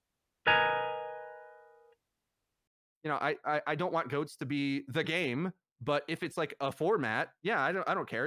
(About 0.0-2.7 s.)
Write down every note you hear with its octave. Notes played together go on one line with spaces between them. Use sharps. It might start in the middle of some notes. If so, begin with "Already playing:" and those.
A#4 B4 D#5 G#5 A#5